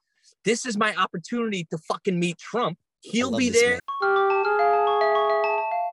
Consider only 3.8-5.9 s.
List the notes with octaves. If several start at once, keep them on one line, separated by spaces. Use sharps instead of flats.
C#6
G4 F6
D6
A5
G#4 F6
F5
A5
C#6
E5
C#6
E5
A5
A5
F5